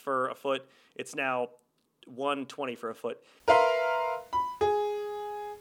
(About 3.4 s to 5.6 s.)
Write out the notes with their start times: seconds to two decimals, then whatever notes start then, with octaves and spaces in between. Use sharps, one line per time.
3.48 A#4 B4 E5 F5 C6 F6
4.33 B5
4.61 G#4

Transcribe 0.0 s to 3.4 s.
for a foot. It's now 120 for a foot.